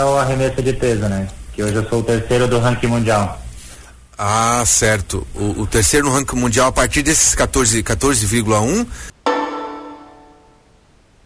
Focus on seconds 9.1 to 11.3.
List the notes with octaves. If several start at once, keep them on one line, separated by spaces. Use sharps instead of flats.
D3 E3 A4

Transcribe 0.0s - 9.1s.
o arremesso de peso, né? Que hoje eu sou o terceiro do ranking mundial. Ah, certo. O, o terceiro no ranking mundial a partir desses 14,1 14,